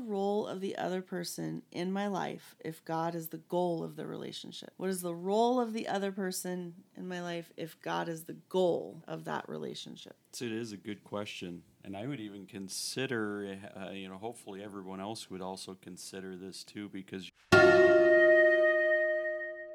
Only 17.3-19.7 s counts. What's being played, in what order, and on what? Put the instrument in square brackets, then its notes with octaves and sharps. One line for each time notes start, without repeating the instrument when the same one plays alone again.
[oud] F4 F#4 [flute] D#5